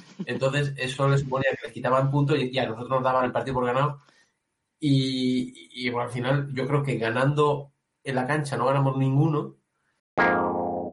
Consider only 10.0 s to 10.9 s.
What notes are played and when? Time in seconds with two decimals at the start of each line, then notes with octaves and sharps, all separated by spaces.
10.18 F2 G#2 A#3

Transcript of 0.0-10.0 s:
Entonces, eso les suponía que les quitaban puntos y, y a nosotros nos daban el partido por ganado. Y, y, al final, yo creo que ganando en la cancha no ganamos ninguno,